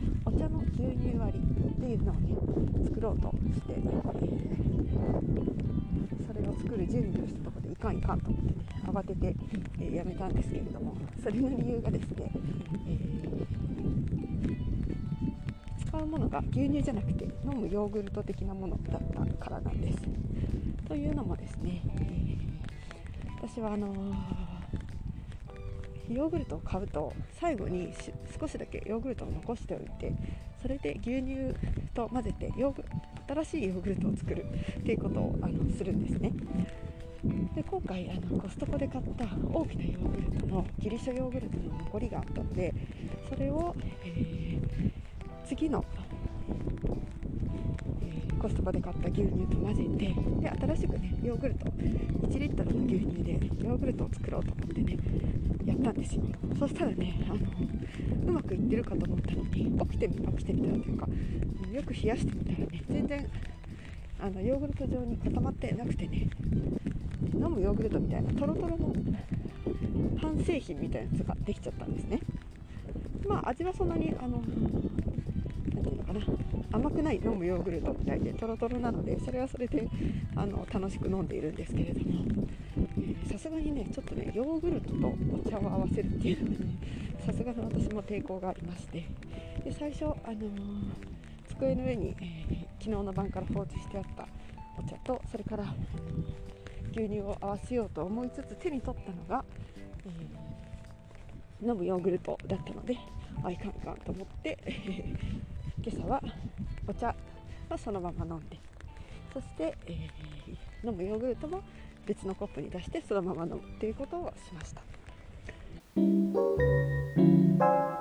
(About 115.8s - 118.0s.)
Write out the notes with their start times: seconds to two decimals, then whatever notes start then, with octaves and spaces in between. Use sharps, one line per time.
115.96 G3 C#4 D#4 E4
116.35 G4 A#4 C#5
116.57 C#2 C#3 B4 A#6
117.16 D#3 E3 F#3 C#4 E4 F4
117.60 C5 D5 F#5 G#5 C6 E6